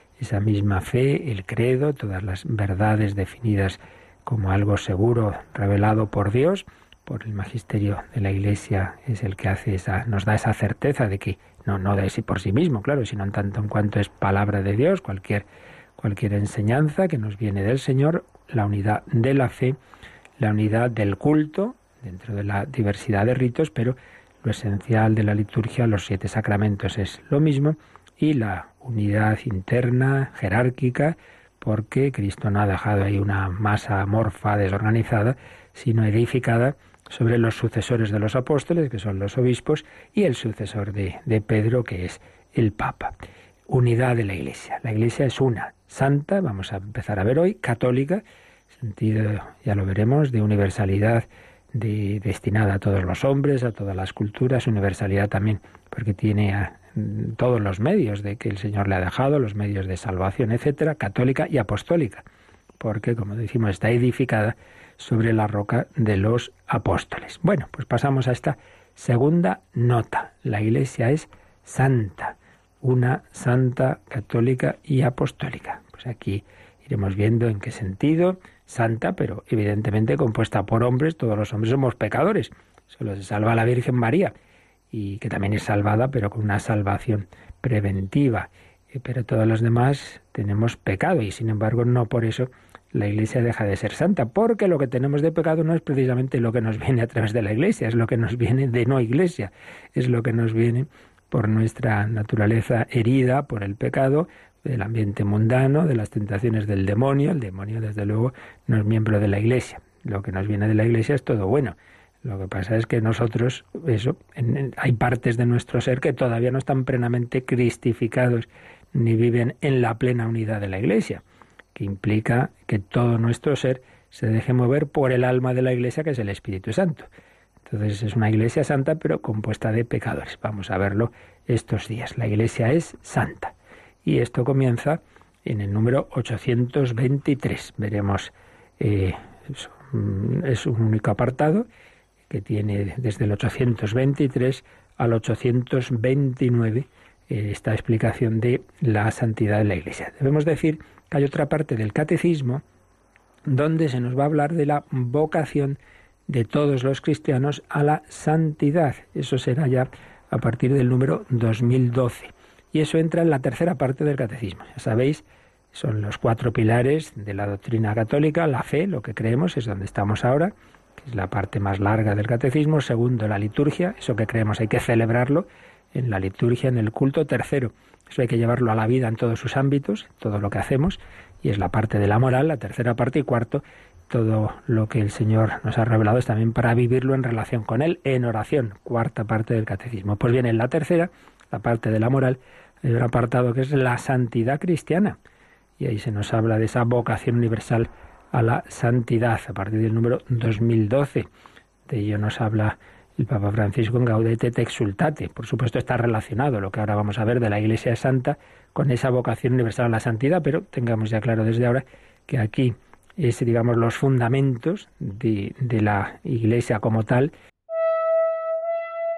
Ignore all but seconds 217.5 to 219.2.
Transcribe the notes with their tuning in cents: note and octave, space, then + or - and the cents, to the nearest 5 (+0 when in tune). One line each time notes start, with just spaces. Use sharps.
E5 -15
E5 +20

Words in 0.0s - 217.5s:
esa misma fe, el credo, todas las verdades definidas como algo seguro, revelado por Dios, por el magisterio de la Iglesia es el que hace esa, nos da esa certeza de que no, no de sí por sí mismo, claro, sino en tanto en cuanto es palabra de Dios, cualquier, cualquier enseñanza que nos viene del Señor, la unidad de la fe, la unidad del culto, dentro de la diversidad de ritos, pero lo esencial de la liturgia, los siete sacramentos es lo mismo, y la unidad interna, jerárquica, porque Cristo no ha dejado ahí una masa amorfa, desorganizada, sino edificada sobre los sucesores de los apóstoles, que son los obispos, y el sucesor de, de Pedro, que es el Papa. Unidad de la Iglesia. La Iglesia es una, santa, vamos a empezar a ver hoy, católica, sentido, ya lo veremos, de universalidad de, destinada a todos los hombres, a todas las culturas, universalidad también, porque tiene a, mm, todos los medios de que el Señor le ha dejado, los medios de salvación, etcétera, católica y apostólica, porque, como decimos, está edificada sobre la roca de los apóstoles. Bueno, pues pasamos a esta segunda nota. La Iglesia es santa, una santa católica y apostólica. Pues aquí iremos viendo en qué sentido santa, pero evidentemente compuesta por hombres, todos los hombres somos pecadores. Solo se salva la Virgen María, y que también es salvada, pero con una salvación preventiva. Eh, pero todos los demás tenemos pecado y sin embargo no por eso la Iglesia deja de ser santa, porque lo que tenemos de pecado no es precisamente lo que nos viene a través de la Iglesia, es lo que nos viene de no Iglesia, es lo que nos viene por nuestra naturaleza herida por el pecado, del ambiente mundano, de las tentaciones del demonio. El demonio, desde luego, no es miembro de la Iglesia. Lo que nos viene de la Iglesia es todo bueno. Lo que pasa es que nosotros, eso, hay partes de nuestro ser que todavía no están plenamente cristificados ni viven en la plena unidad de la Iglesia, que implica que todo nuestro ser se deje mover por el alma de la Iglesia, que es el Espíritu Santo. Entonces es una Iglesia santa, pero compuesta de pecadores. Vamos a verlo estos días. La Iglesia es santa. Y esto comienza en el número 823. Veremos, eh, es, un único apartado que tiene desde el 823 al 829 eh, esta explicación de la santidad de la Iglesia. Debemos decir hay otra parte del catecismo donde se nos va a hablar de la vocación de todos los cristianos a la santidad. Eso será ya a partir del número 2012. Y eso entra en la tercera parte del catecismo. Ya sabéis, son los cuatro pilares de la doctrina católica, la fe, lo que creemos, es donde estamos ahora, que es la parte más larga del catecismo. Segundo, la liturgia, eso que creemos hay que celebrarlo en la liturgia, en el culto. Tercero, eso hay que llevarlo a la vida en todos sus ámbitos, todo lo que hacemos, y es la parte de la moral, la tercera parte. Y cuarto, todo lo que el Señor nos ha revelado es también para vivirlo en relación con Él, en oración, cuarta parte del catecismo. Pues bien, en la tercera, la parte de la moral, hay un apartado que es la santidad cristiana. Y ahí se nos habla de esa vocación universal a la santidad, a partir del número 2012. De ello nos habla el Papa Francisco en Gaudete te exultate. Por supuesto está relacionado lo que ahora vamos a ver de la Iglesia Santa con esa vocación universal a la santidad, pero tengamos ya claro desde ahora que aquí es, digamos, los fundamentos de, de la Iglesia como tal